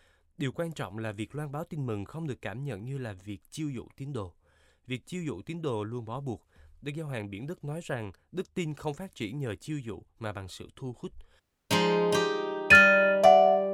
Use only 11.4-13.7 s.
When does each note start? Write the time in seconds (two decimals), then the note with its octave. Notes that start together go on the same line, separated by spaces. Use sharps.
11.71 F3 G#3 D#4
12.12 D#4 G4
12.70 G3 D#5 F6 A6 D#7
13.23 D5 E5 F#5